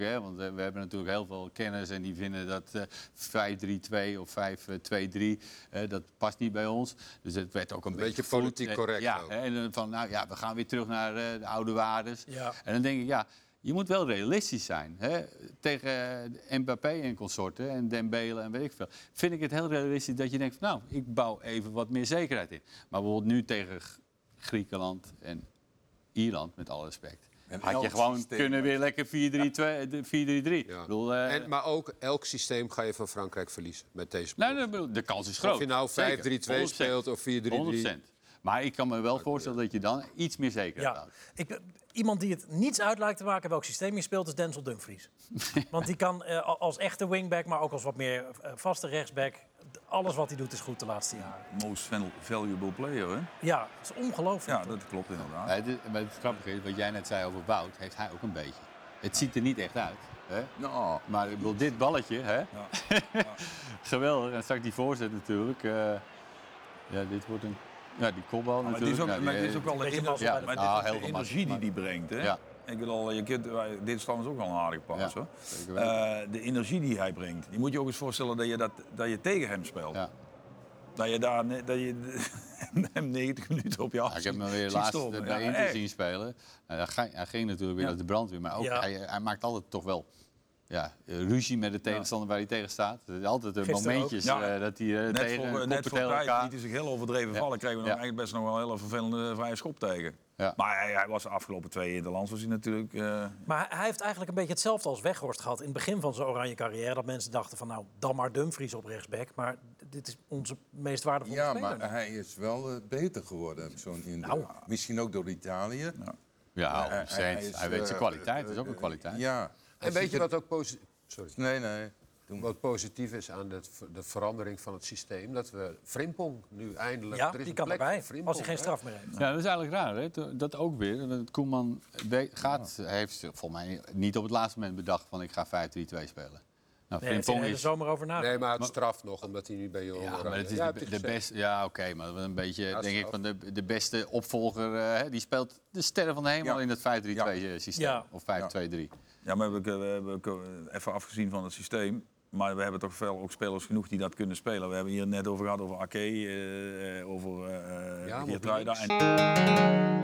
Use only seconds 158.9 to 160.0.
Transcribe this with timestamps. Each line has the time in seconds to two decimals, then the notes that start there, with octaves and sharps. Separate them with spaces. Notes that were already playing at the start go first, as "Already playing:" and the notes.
Already playing: G#3
159.00 D#3
159.18 G#3
159.36 F#3
159.47 G#3
159.56 F#3